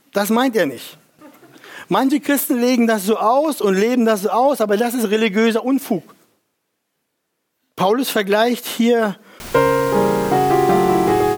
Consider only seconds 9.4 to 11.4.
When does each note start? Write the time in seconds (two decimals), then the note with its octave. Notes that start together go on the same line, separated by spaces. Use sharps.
9.54 C#3 A#4 C5
9.92 E3 G3 A#3 G#4 A#4
10.31 C#3 F#4 G#4
10.50 F4 G4
10.69 F#3 A3 F4 G4
10.88 E4 F#4
11.07 A2 F#4 G#4
11.20 G#4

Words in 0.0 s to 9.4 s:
Das meint er nicht. Manche Christen legen das so aus und leben das so aus, aber das ist religiöser Unfug. Paulus vergleicht hier